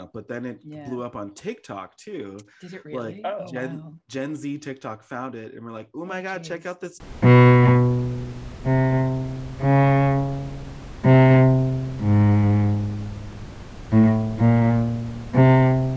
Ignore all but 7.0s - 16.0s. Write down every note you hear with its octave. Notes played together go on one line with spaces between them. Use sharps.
B2
C3
C#3
C3
G#2
A2
A#2
C3